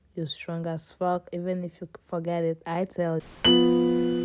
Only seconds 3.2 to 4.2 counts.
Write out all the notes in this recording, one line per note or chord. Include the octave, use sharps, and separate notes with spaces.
F3 B3 F#7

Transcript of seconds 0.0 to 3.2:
You're strong as fuck. Even if you forget it, I tell